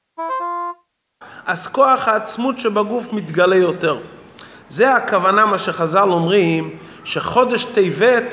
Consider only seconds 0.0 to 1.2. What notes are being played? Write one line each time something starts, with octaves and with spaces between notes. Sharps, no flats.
E4
C5
F4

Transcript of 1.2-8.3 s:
אז כוח העצמות שבגוף מתגלה יותר. זה הכוונה מה שחז"ל אומרים, שחודש טבת